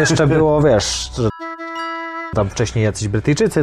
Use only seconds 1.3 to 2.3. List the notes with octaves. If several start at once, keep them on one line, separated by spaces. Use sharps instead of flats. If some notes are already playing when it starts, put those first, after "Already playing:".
Already playing: B5 E6 G#6
E4
E4
B5 E6 G#6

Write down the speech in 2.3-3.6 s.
tam wcześniej jacyś Brytyjczycy,